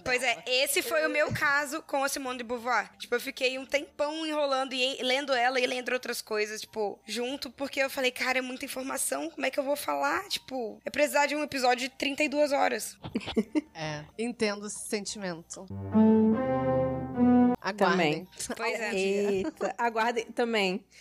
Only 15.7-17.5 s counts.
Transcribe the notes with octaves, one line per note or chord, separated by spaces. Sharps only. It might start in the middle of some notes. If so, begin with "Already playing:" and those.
Already playing: G2
A3
E2 C3 C4
F#2 B3